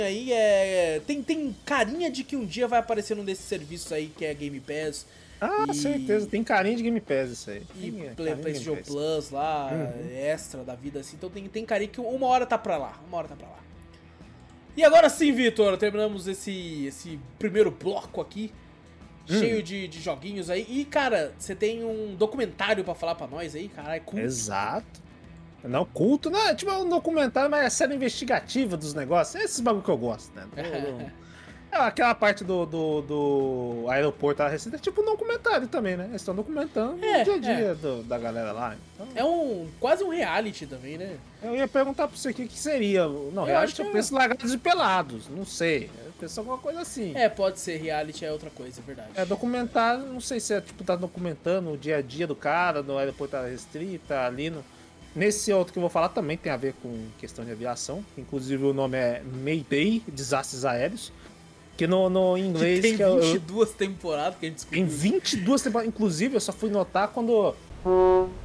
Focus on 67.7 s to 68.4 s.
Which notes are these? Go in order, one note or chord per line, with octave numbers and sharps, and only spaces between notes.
F#3